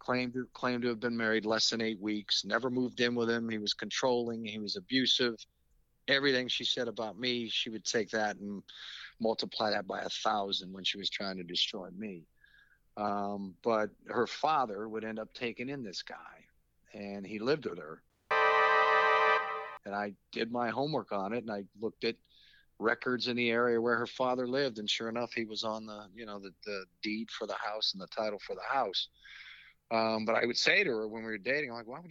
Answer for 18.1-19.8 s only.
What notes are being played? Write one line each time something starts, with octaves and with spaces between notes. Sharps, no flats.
A4 C5 D5 D#5 G5 B5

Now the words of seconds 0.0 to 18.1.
claimed to, claimed to have been married less than eight weeks, never moved in with him. He was controlling, he was abusive. Everything she said about me, she would take that and multiply that by a thousand when she was trying to destroy me. Um, but her father would end up taking in this guy, and he lived with her.